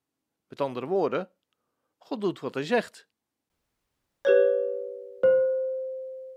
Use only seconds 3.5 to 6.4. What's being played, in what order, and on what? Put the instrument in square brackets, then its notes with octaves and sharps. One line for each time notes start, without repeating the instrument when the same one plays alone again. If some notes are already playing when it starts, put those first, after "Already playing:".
[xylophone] G4 B4 C#5
[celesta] C5